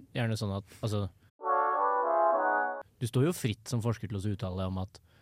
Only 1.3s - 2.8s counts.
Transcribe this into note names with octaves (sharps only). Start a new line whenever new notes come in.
D4 F#4 A4 C#5 F5
D4 G4 B4
C#4 F4 G#4 C5 E5
B3 D#4 G#4 C#5 F#5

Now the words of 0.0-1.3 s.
gjerne sånn at altså,